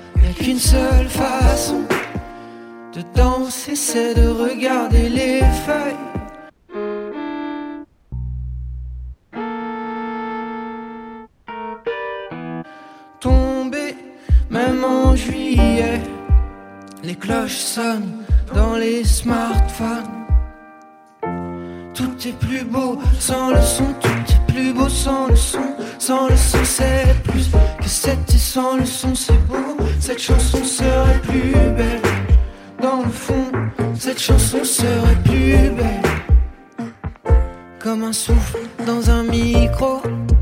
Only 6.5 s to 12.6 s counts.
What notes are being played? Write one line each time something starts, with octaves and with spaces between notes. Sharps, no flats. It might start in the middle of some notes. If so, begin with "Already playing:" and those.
G#3 F4
D4 E4
B1
A#3 A4
A3 A#4
G4 A#4 B4 D5
E3 B3